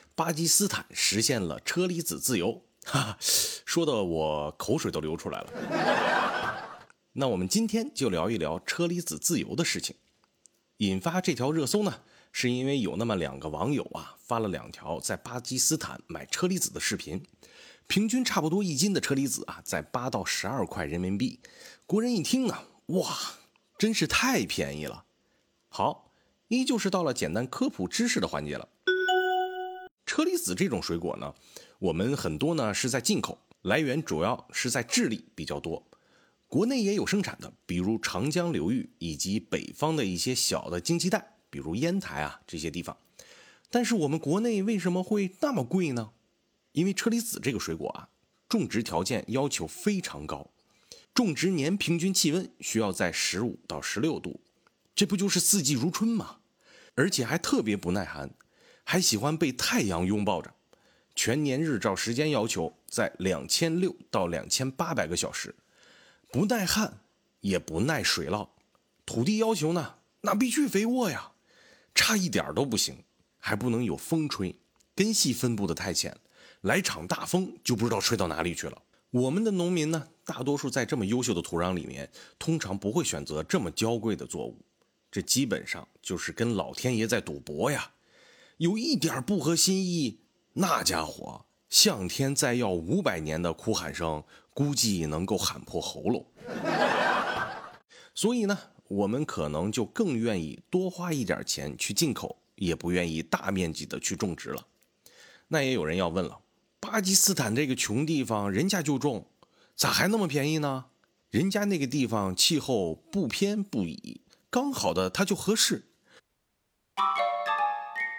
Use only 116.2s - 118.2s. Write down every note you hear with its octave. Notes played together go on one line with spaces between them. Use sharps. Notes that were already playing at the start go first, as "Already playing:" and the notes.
G5 B5 C#6 D6 E6
D5 F5 C#6 C#7
A5 D6 D#6 G#6 A6
G#5
A#6 C7 C#7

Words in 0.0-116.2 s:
巴基斯坦实现了车厘子自由，哈哈，说的我口水都流出来了。那我们今天就聊一聊车厘子自由的事情。引发这条热搜呢，是因为有那么两个网友啊，发了两条在巴基斯坦买车厘子的视频。平均差不多一斤的车厘子啊，在八到十二块人民币。国人一听呢，哇，真是太便宜了。好，依旧是到了简单科普知识的环节了。车厘子这种水果呢，我们很多呢是在进口，来源主要是在智利比较多。国内也有生产的，比如长江流域以及北方的一些小的经济带，比如烟台啊这些地方。但是我们国内为什么会那么贵呢？因为车厘子这个水果啊，种植条件要求非常高，种植年平均气温需要在十五到十六度，这不就是四季如春吗？而且还特别不耐寒，还喜欢被太阳拥抱着，全年日照时间要求在两千六到两千八百个小时，不耐旱也不耐水涝，土地要求呢，那必须肥沃呀，差一点都不行，还不能有风吹，根系分布的太浅。来场大风就不知道吹到哪里去了。我们的农民呢，大多数在这么优秀的土壤里面，通常不会选择这么娇贵的作物，这基本上就是跟老天爷在赌博呀。有一点不合心意，那家伙向天再要五百年的哭喊声，估计能够喊破喉咙。所以呢，我们可能就更愿意多花一点钱去进口，也不愿意大面积的去种植了。那也有人要问了。巴基斯坦这个穷地方，人家就种，咋还那么便宜呢？人家那个地方气候不偏不倚，刚好的它就合适。